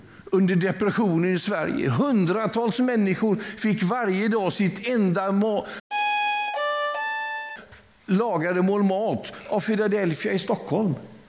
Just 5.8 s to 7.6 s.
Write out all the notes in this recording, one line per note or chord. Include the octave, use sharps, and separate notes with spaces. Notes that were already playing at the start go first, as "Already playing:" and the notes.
G#5
D5
A5